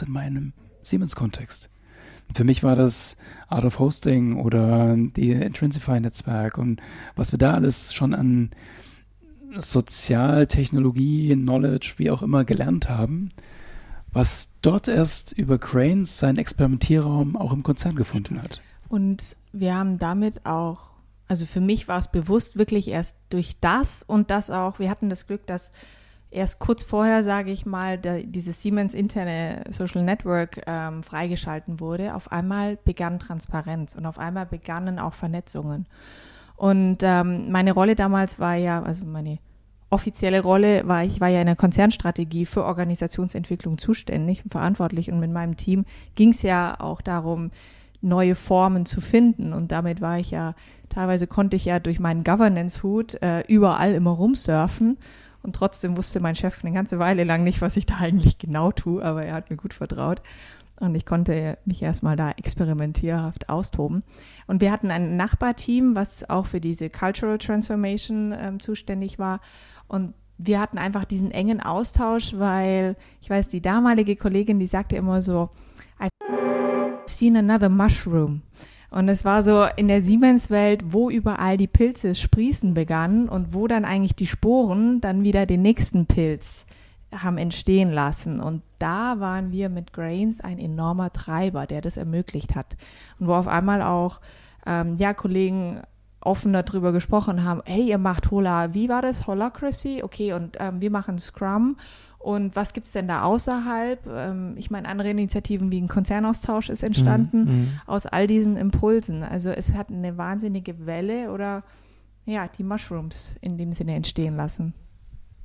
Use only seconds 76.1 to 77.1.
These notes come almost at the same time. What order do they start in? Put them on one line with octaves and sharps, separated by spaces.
G#4 G4 B3 D5 C5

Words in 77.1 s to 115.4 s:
seen another mushroom. Und es war so in der Siemens-Welt, wo überall die Pilze sprießen begannen und wo dann eigentlich die Sporen dann wieder den nächsten Pilz haben entstehen lassen. Und da waren wir mit Grains ein enormer Treiber, der das ermöglicht hat. Und wo auf einmal auch ähm, ja, Kollegen offen darüber gesprochen haben, hey, ihr macht Hola, wie war das? Holacracy? Okay, und ähm, wir machen Scrum und was gibt es denn da außerhalb? Ähm, ich meine, andere Initiativen wie ein Konzernaustausch ist entstanden mhm, mhm. aus all diesen Impulsen. Also es hat eine wahnsinnige Welle oder ja, die Mushrooms in dem Sinne entstehen lassen.